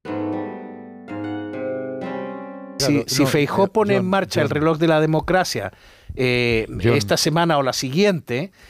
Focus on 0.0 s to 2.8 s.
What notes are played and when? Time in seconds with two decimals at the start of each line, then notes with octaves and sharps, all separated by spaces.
0.05 G#2 A3 B3
0.32 G3
1.08 G#2 F5
1.24 F#5
1.53 C3
2.01 G3 C4 C#4